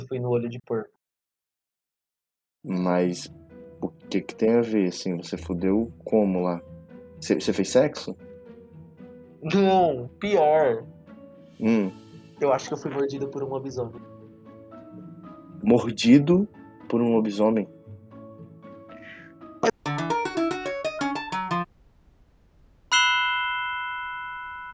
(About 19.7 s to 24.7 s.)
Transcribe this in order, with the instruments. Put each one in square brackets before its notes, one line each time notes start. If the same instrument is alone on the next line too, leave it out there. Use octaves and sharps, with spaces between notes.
[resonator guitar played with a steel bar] D3
E3
A#4
F#4
E4
F#4
C#5
D#5
C#4
A5
F#3
F3
[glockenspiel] B5 E6 F#6 C7 E7 G7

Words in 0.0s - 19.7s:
fui no olho de porco. Mas o que que tem a ver, assim? Você fudeu como lá? Você você fez sexo? Não, pior. Hum, Eu acho que eu fui mordido por um lobisomem. Mordido por um lobisomem? É